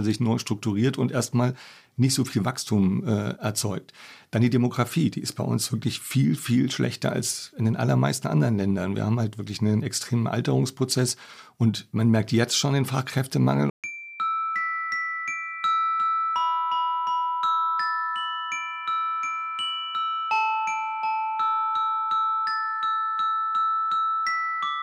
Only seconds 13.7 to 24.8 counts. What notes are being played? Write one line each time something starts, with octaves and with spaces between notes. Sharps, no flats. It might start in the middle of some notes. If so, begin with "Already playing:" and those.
D7
E6
B6
B6
D7
E6
E6
B5
B5
B5
E6
A6
F#7
D7
E6
D7
F#7
E6
A5
D7
A5
E6
E6
E6
A6
E6
E6
E6
E6
B6
D6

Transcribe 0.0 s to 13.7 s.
sich neu strukturiert und erstmal nicht so viel Wachstum äh, erzeugt. Dann die Demografie, die ist bei uns wirklich viel, viel schlechter als in den allermeisten anderen Ländern. Wir haben halt wirklich einen extremen Alterungsprozess und man merkt jetzt schon den Fachkräftemangel